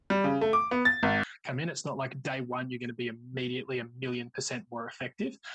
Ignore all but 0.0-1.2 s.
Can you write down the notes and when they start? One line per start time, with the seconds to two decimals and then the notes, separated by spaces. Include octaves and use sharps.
0.10 G3
0.24 C#3
0.41 A3
0.53 D6
0.71 B3
0.85 A6
1.03 G#1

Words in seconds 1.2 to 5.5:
come in. It's not like day one you're going to be immediately a million percent more effective.